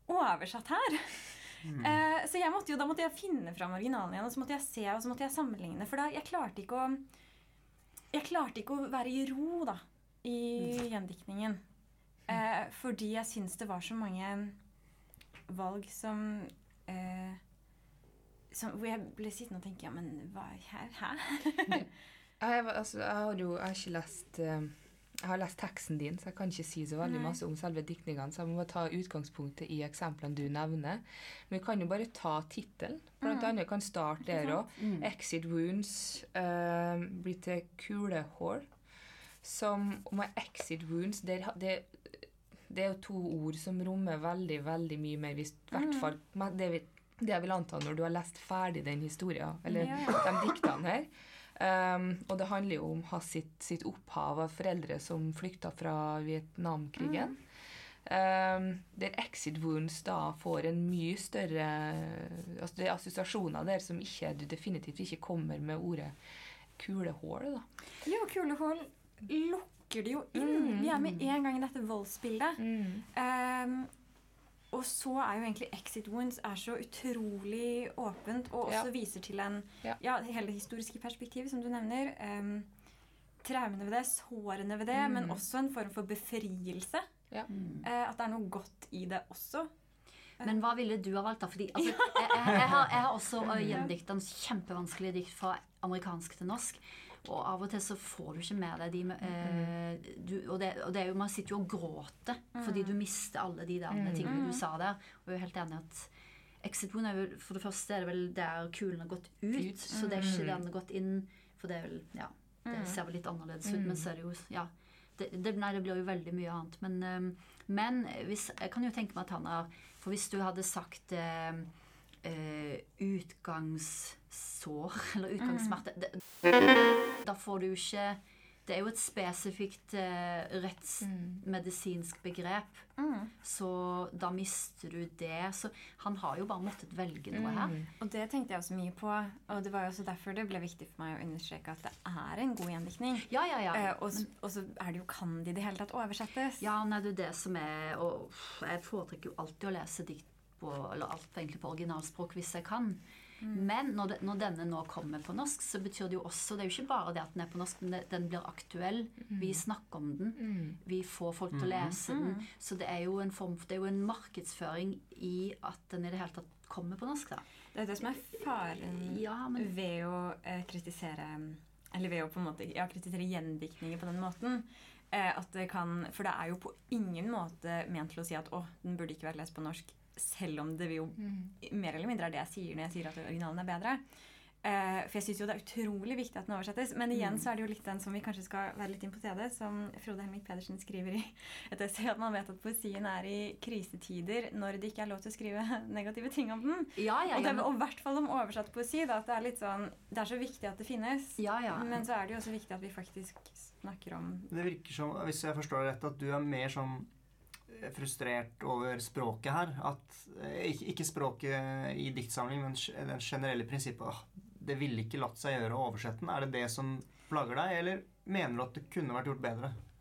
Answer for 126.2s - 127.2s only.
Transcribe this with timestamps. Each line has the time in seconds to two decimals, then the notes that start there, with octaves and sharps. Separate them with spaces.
126.45 F3
126.52 B3
126.60 G2
126.67 C4
126.75 A#3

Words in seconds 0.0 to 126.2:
oversatt her? Eh, så jeg måtte jo, da måtte jeg finne fram originalen igjen og så måtte jeg se og så måtte jeg sammenligne. For da, jeg klarte ikke å Jeg klarte ikke å være i ro da, i gjendiktningen. Eh, fordi jeg syns det var så mange valg som eh, som, Hvor jeg ble sittende og tenke Ja, men hva her? Hæ? Jeg, altså, jeg har jo jeg har ikke lest eh, jeg har lest teksten din, så jeg kan ikke si så veldig Nei. masse om selve diktningene. Så jeg må bare ta utgangspunktet i eksemplene du nevner. Men vi kan jo bare ta tittelen. Blant annet kan starte der òg. 'Exit Wounds' uh, blir til 'kulehull'. Som med 'exit wounds' det, det, det er jo to ord som rommer veldig, veldig mye mer. I hvert fall det, det jeg vil anta når du har lest ferdig den historien, eller Ja. de diktene her. Um, og det handler jo om hans sitt, sitt opphav av foreldre som flykta fra Vietnamkrigen. Um, der Exit Wounds da får en mye større altså Det er assosiasjoner der som ikke, du definitivt ikke kommer med ordet kulehull. Jo, kulehull lukker det jo inn. Vi er med en gang i dette voldsbildet. Um, og så er jo egentlig Exit Wounds er så utrolig åpent, og også Ja. viser til en Ja. Ja, hele det historiske perspektivet, som du nevner. Um, traumene ved det, sårene ved det, men også en form for befrielse. Ja. Uh, at det er noe godt i det også. Men hva ville du ha valgt, da? Fordi altså, jeg, jeg, jeg, har, jeg har også uh, gjendikta en kjempevanskelig dikt fra amerikansk til norsk. Og av og til så får du ikke med deg de eh, du, og, det, og det er jo, Man sitter jo og gråter fordi du mister alle de der tingene du sa der. Og jeg er helt enig at Exit Wound er vel, For det første er det vel der kulen har gått ut. Ut. Så det er ikke den har gått inn. For det er vel Ja, det ser vel litt annerledes ut. Men så er det jo Ja. Det, det, nei, det blir jo veldig mye annet. Men, eh, men hvis, jeg kan jo tenke meg at han har For hvis du hadde sagt eh, eh, utgangssår eller utgangssmerte, Mm.